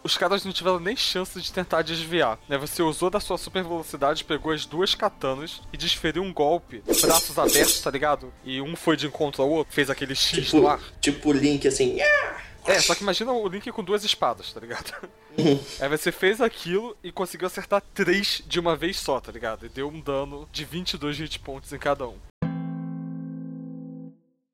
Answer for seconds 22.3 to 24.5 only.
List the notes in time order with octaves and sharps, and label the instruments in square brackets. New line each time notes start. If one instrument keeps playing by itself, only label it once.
[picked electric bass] E3 A3 C4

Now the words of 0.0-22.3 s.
Os caras não tiveram nem chance de tentar desviar, né? Você usou da sua super velocidade, pegou as duas katanas e desferiu um golpe, braços abertos, tá ligado? E um foi de encontro ao outro, fez aquele X Tipo, no ar. tipo Link, assim. É, só que imagina o Link com duas espadas, tá ligado? Aí você fez aquilo e conseguiu acertar três de uma vez só, tá ligado? E deu um dano de 22 hit points em cada um.